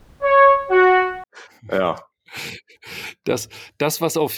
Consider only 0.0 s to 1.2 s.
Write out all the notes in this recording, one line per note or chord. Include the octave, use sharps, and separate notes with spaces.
C#5
F#4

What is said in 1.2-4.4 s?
ja. Das, das, was auf